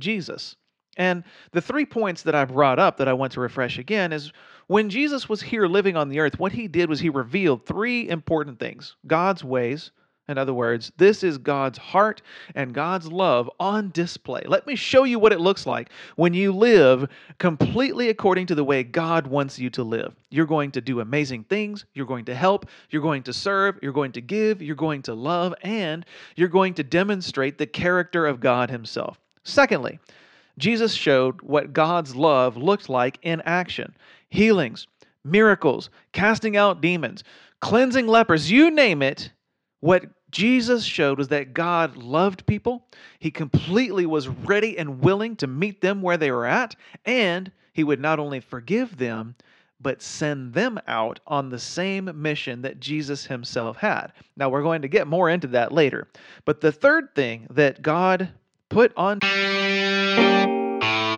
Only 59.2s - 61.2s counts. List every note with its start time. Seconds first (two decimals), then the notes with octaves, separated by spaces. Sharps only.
59.23 G3
60.17 A#3 C#4 G4
60.82 A2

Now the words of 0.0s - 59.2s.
Jesus. And the three points that I brought up that I want to refresh again is when Jesus was here living on the earth, what he did was he revealed three important things God's ways. In other words, this is God's heart and God's love on display. Let me show you what it looks like when you live completely according to the way God wants you to live. You're going to do amazing things, you're going to help, you're going to serve, you're going to give, you're going to love, and you're going to demonstrate the character of God Himself. Secondly, Jesus showed what God's love looked like in action healings, miracles, casting out demons, cleansing lepers, you name it. What Jesus showed was that God loved people. He completely was ready and willing to meet them where they were at, and He would not only forgive them, but send them out on the same mission that Jesus Himself had. Now, we're going to get more into that later. But the third thing that God put on